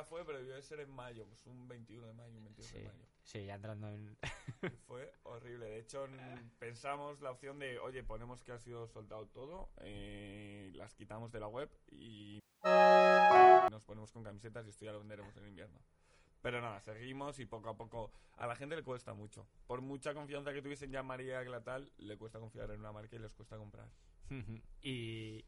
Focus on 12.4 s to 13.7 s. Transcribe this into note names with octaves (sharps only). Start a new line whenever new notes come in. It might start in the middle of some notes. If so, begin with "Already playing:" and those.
F#3 D#5 G#5 E6
F#4 E5 F#5 C#6